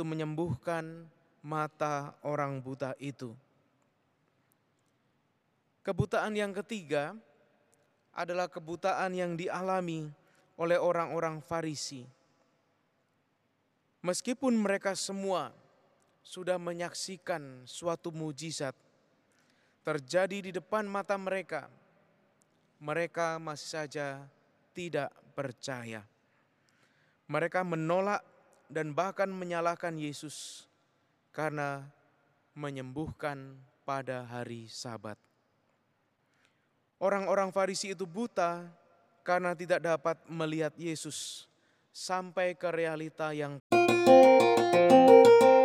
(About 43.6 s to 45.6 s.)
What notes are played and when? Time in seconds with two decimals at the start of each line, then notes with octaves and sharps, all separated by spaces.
43.72 F4
43.88 F4
44.06 C4
44.23 A#4
44.40 F4
44.57 F4
44.73 F3
44.90 C4
45.08 A#4
45.25 A#4
45.41 C4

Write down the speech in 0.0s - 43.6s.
menyembuhkan mata orang buta itu. Kebutaan yang ketiga adalah kebutaan yang dialami oleh orang-orang Farisi. Meskipun mereka semua sudah menyaksikan suatu mujizat terjadi di depan mata mereka, mereka masih saja tidak percaya. Mereka menolak dan bahkan menyalahkan Yesus karena menyembuhkan pada hari Sabat. Orang-orang Farisi itu buta karena tidak dapat melihat Yesus sampai ke realita yang